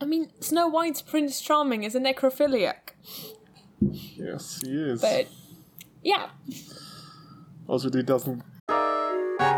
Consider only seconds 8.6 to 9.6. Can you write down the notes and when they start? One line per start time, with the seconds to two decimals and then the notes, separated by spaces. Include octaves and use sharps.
8.69 D#4 G#4 A#4 D5 E5 F5
9.10 F#4
9.39 C#3 G4 C#5 F#5 G#5 A#5